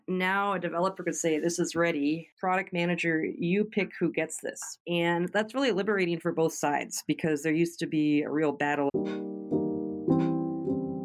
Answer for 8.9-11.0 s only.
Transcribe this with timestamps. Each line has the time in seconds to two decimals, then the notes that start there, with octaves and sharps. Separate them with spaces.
8.94 G3 A#3 D#4
9.51 G3 A#3 D#4
10.08 E3 G3 C4
10.64 E3 G3 C4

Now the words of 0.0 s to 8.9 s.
Now a developer could say, this is ready. Product manager, you pick who gets this. And that's really liberating for both sides because there used to be a real battle